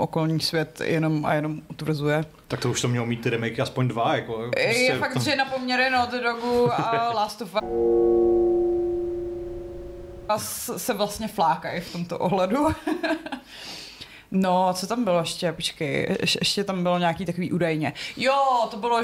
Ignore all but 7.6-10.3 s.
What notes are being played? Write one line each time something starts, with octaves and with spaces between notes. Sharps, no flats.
A#2 F#3 F#4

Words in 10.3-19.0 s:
Us se vlastně flákají v tomto ohledu. No, a co tam bylo ještě? Počkej, ješ- ještě tam bylo nějaký takový údajně. Jo, to bylo,